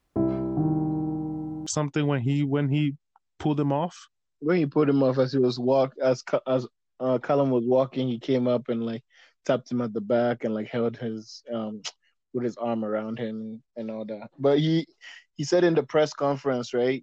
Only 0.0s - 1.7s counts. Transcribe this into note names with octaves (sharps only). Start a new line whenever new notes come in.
C2 E4
D#3